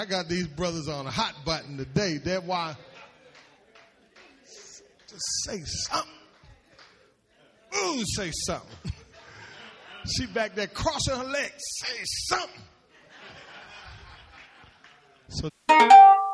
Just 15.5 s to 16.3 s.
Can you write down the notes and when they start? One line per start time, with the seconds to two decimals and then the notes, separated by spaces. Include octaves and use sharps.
15.69 D#4
15.80 A#3
15.90 G4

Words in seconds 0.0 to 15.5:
got these brothers on a hot button today. That's why. Just say something. Ooh, say something. She back there crossing her legs. Say something. So